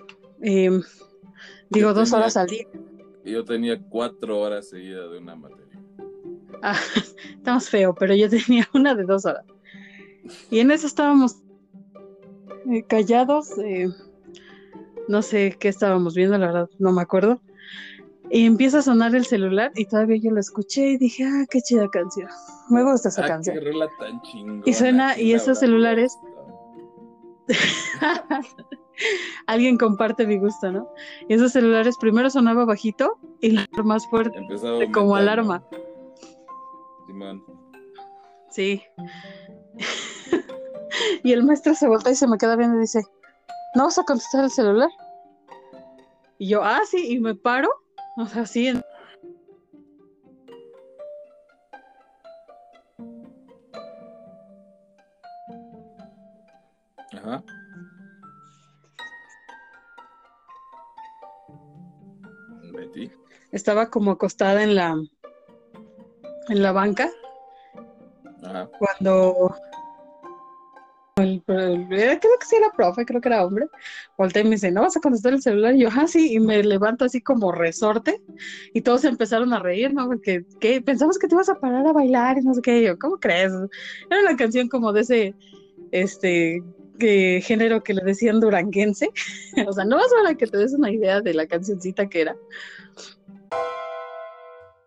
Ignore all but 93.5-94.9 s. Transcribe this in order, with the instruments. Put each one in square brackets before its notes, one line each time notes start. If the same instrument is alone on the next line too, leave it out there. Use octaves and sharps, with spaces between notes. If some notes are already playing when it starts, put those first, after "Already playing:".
[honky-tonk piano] B4 E5 F5 G5 C6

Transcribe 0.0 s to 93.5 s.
Eh, digo, Yo dos tenía- horas al día. Yo tenía cuatro horas seguidas de una materia. Ah, está más feo, pero yo tenía una de dos horas. Y en eso estábamos eh, callados, eh, no sé qué estábamos viendo, la verdad, no me acuerdo. Y empieza a sonar el celular y todavía yo lo escuché y dije, ah, qué chida canción. Me gusta esa Ah, canción. qué rola tan chingona. Y suena- ¿Quién y esos celulares-? Alguien comparte mi gusto, ¿no? Y esos celulares primero sonaba bajito y luego más fuerte, Empezaba como alarma. Simón. Sí. y el maestro se voltea y se me queda viendo y dice, ¿no vas a contestar el celular? Y yo, ah, sí, y me paro, o sea, sí. en- Ajá. Betty. Estaba como acostada en la, en la banca Ajá. cuando el- el- eh, creo que sí era profe, creo que era hombre, voltea y me dice, ¿no vas a contestar el celular? Y yo, ah, sí, y me levanto así como resorte, y todos empezaron a reír, ¿no? Porque ¿qué? pensamos que te ibas a parar a bailar y no sé qué, y yo, ¿cómo crees? Era una canción como de ese, este, que- género que le decían duranguense, o sea, no más para que te des una idea de la cancioncita que era.